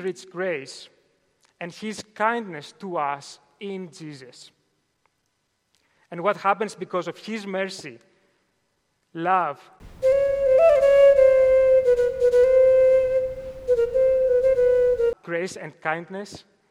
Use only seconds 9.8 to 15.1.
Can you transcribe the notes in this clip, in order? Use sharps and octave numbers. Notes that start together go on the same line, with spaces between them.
C5
C#5
C5
E5
D5
C5
C#5
C5
B4
B4
B4
B4
C5
B4
A#4
C5
B4
C5
B4
A#4